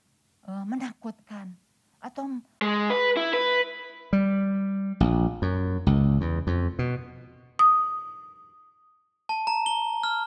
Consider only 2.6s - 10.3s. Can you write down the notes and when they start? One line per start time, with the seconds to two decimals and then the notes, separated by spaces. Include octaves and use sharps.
2.62 G#3
2.90 B4
3.17 E4
3.33 B4
4.13 G3
5.00 A#1
5.42 F#2
5.87 C#2
6.21 E2
6.47 F2
6.79 B2
7.59 D#6
9.29 A5
9.47 A#5
9.66 G7
10.03 F6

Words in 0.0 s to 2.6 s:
uh, menakutkan atau